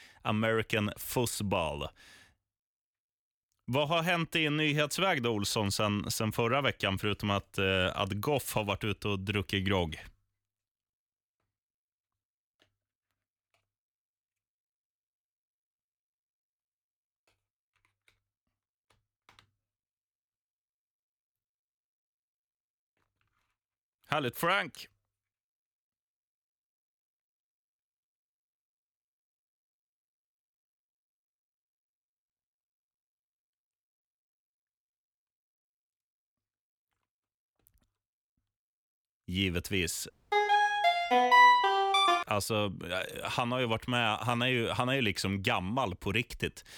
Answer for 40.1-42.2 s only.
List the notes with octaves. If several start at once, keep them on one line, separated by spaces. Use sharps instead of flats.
G#4
G#5
F5
B3
B5
G4
D6
F4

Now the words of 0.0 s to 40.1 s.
American football. Vad har hänt i nyhetsväg då, Olsson, sen, sen förra veckan, förutom att, eh, att Goff har varit ute och druckit grogg? Härligt, Frank. Givetvis.